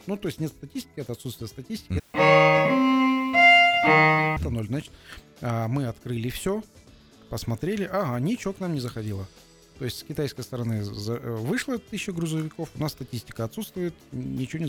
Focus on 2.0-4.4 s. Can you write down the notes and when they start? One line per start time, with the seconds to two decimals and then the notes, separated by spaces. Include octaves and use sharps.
2.15 D#3 C#5
2.68 C4
3.35 F5
3.84 D#3